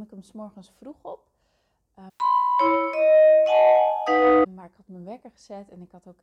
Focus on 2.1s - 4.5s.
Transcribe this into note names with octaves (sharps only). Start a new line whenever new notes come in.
B5 C6
E4 C#5
D#5
D#5 F#5 G#5 A5
G#5
D#4 B4 F5 F#5 D#6